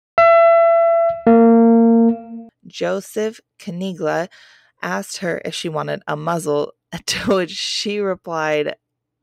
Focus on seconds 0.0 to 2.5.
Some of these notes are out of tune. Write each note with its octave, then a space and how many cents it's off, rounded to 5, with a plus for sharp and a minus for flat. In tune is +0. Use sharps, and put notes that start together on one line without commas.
E5 +30
A#3 -25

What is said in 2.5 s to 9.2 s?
Joseph Caniglia asked her if she wanted a muzzle, to which she replied,